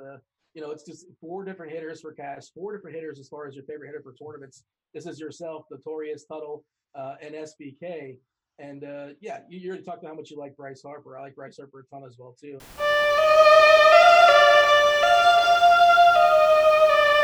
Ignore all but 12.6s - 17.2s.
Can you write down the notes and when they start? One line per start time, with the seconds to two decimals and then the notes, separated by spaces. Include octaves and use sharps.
12.80 D5
13.17 D#5
13.92 F5
14.28 D5
14.66 D5
15.03 F5
15.41 F5
16.15 D#5
16.89 D5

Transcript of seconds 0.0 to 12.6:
Uh, you know, it's just four different hitters for cash, four different hitters as far as your favorite hitter for tournaments. This is yourself, Notorious, Tuttle, uh, and SBK. And uh, yeah, you, you already talked about how much you like Bryce Harper. I like Bryce Harper a ton as well too.